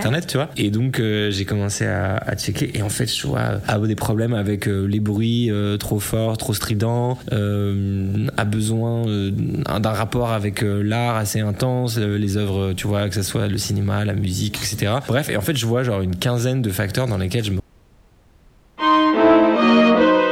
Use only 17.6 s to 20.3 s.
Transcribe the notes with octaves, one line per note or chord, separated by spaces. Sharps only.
D#4 C6
A3 C4 D#4 E4
F#3 A#3 D#5
D#4 B4 C5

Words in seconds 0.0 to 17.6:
Internet, tu vois. Et donc, euh, j'ai commencé à, à checker. Et en fait, je vois avoir des problèmes avec euh, les bruits euh, trop forts, trop stridents, euh, a besoin euh, d'un rapport avec euh, l'art assez intense, euh, les œuvres, tu vois, que ce soit le cinéma, la musique, etc. Bref, et en fait, je vois genre une quinzaine de facteurs dans lesquels je me